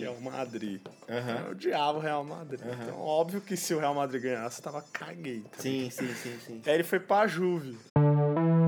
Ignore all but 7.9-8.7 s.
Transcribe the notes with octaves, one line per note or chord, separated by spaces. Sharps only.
D3
E3